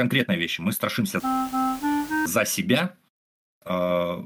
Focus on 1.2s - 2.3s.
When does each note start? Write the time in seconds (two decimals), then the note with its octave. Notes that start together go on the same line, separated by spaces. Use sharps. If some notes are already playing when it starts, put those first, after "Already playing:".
1.23 C4
1.53 C4
1.81 D4
2.10 D#4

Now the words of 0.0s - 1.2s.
конкретной вещи, мы страшимся